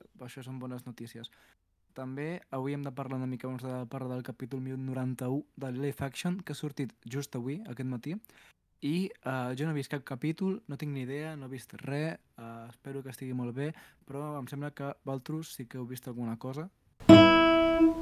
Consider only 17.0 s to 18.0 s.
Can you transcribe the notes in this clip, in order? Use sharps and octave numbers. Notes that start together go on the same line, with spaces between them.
E4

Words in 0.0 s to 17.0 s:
això són bones notícies. També avui hem de parlar una mica abans de parlar del capítol 1091 de Life Action, que ha sortit just avui, aquest matí, i uh, jo no he vist cap capítol, no tinc ni idea, no he vist res, uh, espero que estigui molt bé, però em sembla que Valtrus sí que heu vist alguna cosa.